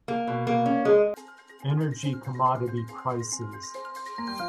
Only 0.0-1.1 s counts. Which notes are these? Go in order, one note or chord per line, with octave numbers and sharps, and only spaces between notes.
A#3
B2
A#3
C#4
G#3